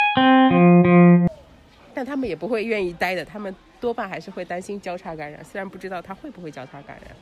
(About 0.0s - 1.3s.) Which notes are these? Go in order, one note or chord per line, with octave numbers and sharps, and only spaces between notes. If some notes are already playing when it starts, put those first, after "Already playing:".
Already playing: G#5
C4
F3
F3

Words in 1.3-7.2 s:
但他们也不会愿意待的，他们多半还是会担心交叉感染，虽然不知道它会不会交叉感染。